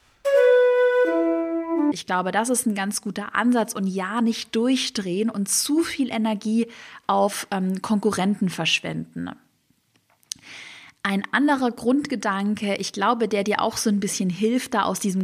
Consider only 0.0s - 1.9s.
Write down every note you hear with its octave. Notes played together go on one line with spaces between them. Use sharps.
C#5
B4
E4
D4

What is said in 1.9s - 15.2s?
Ich glaube, das ist ein ganz guter Ansatz und ja, nicht durchdrehen und zu viel Energie auf ähm, Konkurrenten verschwenden. Ein anderer Grundgedanke, ich glaube, der dir auch so ein bisschen hilft, da aus diesem